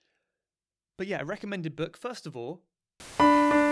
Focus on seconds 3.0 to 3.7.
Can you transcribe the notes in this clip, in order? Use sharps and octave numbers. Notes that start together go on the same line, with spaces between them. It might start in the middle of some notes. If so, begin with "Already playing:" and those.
D4 B5
D4